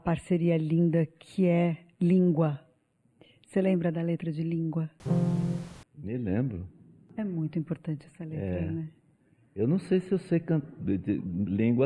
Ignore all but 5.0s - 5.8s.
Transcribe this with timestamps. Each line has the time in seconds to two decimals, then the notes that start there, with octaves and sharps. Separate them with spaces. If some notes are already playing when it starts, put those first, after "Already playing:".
5.05 C3 D#3 F3